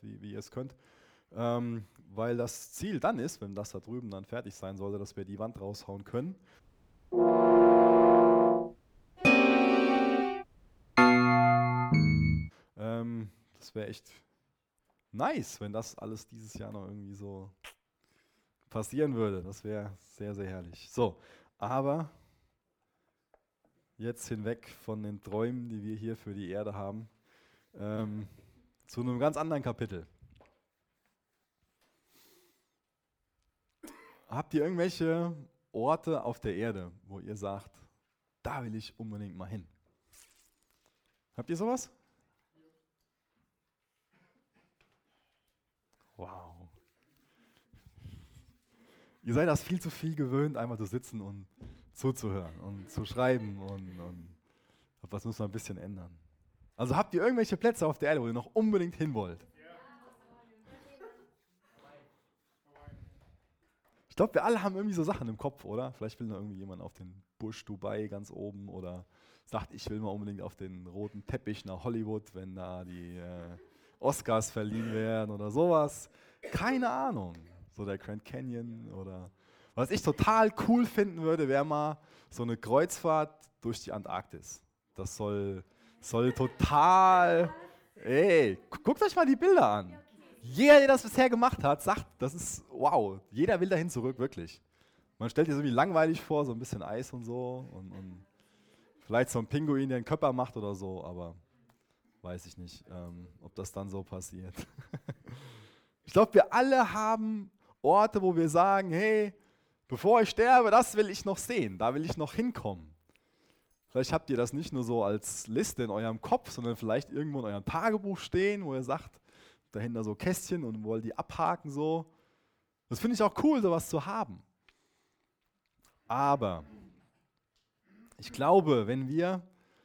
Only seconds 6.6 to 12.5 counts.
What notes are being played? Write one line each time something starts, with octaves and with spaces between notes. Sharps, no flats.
E3 F#3 A#3 F4
A#3 C4 C#4 F#4 G4 D5 D#7
B2 F5 A5 C#6 D#6 C7
D#2 G#2 C#7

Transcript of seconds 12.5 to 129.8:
Ähm, das wäre echt nice, wenn das alles dieses Jahr noch irgendwie so passieren würde. Das wäre sehr, sehr herrlich. So, aber jetzt hinweg von den Träumen, die wir hier für die Erde haben, ähm, zu einem ganz anderen Kapitel. Habt ihr irgendwelche Orte auf der Erde, wo ihr sagt, da will ich unbedingt mal hin? Habt ihr sowas? Wow. Ihr seid das viel zu viel gewöhnt, einmal zu sitzen und zuzuhören und zu schreiben und, und was muss man ein bisschen ändern. Also habt ihr irgendwelche Plätze auf der Erde, wo ihr noch unbedingt hin wollt? Ich glaube, wir alle haben irgendwie so Sachen im Kopf, oder? Vielleicht will noch irgendwie jemand auf den Busch Dubai ganz oben oder sagt, ich will mal unbedingt auf den roten Teppich nach Hollywood, wenn da die äh, Oscars verliehen werden oder sowas. Keine Ahnung. So der Grand Canyon oder. Was ich total cool finden würde, wäre mal so eine Kreuzfahrt durch die Antarktis. Das soll, soll total. Ey, guckt euch mal die Bilder an. Jeder, der das bisher gemacht hat, sagt, das ist wow. Jeder will dahin zurück, wirklich. Man stellt sich so wie langweilig vor, so ein bisschen Eis und so. Und, und vielleicht so ein Pinguin, der einen Körper macht oder so, aber weiß ich nicht, ähm, ob das dann so passiert. ich glaube, wir alle haben Orte, wo wir sagen, hey, bevor ich sterbe, das will ich noch sehen, da will ich noch hinkommen. Vielleicht habt ihr das nicht nur so als Liste in eurem Kopf, sondern vielleicht irgendwo in eurem Tagebuch stehen, wo ihr sagt, dahinter so Kästchen und wollt die abhaken so. Das finde ich auch cool, sowas zu haben. Aber ich glaube, wenn wir